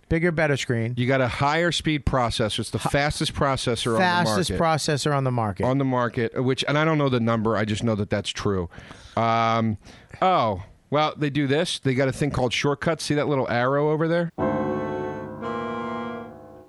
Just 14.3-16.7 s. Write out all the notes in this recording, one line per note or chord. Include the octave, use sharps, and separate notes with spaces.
G#1 D2 A3 F#4 C5
A#2 E3 A#3